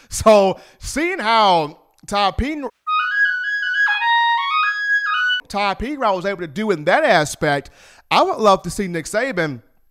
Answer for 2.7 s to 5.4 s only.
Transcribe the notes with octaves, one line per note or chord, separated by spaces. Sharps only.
D#6
F#6
G#6
F#6
G#6
F#6
G#6
G#5
A#5
C#6
D#6
G#6
D#6
F#6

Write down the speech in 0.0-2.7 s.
So seeing how Ty P.